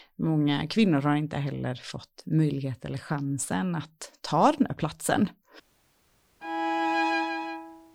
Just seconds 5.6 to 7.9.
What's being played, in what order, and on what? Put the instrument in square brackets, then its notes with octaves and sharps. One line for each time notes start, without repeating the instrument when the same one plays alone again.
[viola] E4 G#5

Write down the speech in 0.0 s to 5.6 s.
många kvinnor har inte heller fått möjlighet eller chansen att ta den här platsen.